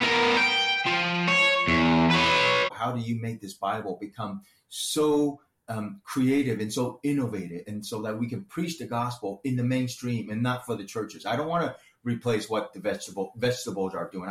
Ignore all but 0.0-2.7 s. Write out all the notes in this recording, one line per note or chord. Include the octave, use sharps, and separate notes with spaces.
B3 A#4
G5
F3
C#5
E2
B4 C#5